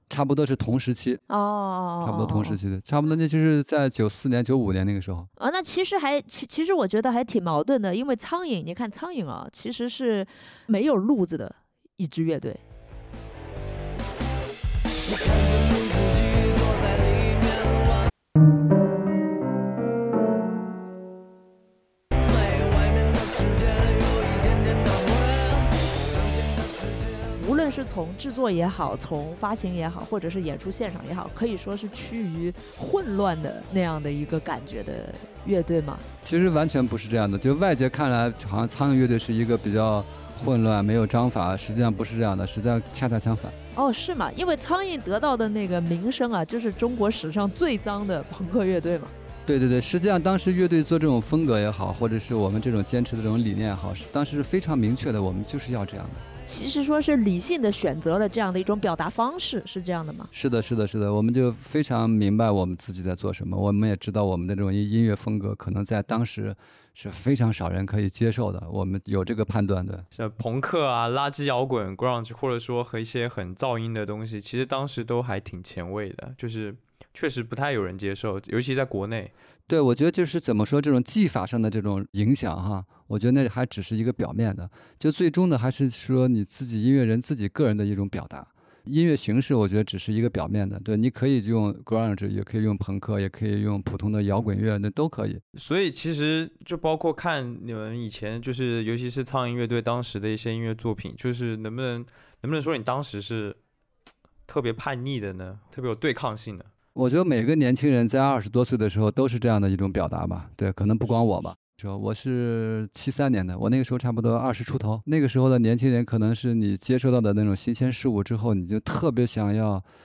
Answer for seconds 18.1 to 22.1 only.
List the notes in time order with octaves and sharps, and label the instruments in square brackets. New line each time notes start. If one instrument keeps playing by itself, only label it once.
[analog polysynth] D#3 [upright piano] D4
[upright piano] F#3 [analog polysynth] G3
[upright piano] D#4
C3
A#3
[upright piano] F#3 [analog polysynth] A3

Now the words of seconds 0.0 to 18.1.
差不多是同时期。哦哦差不多同时期的，差不多那就是在九四年、九五年那个时候。啊，那其实还其其实我觉得还挺矛盾的，因为苍蝇，你看苍蝇啊，其实是没有路子的一支乐队。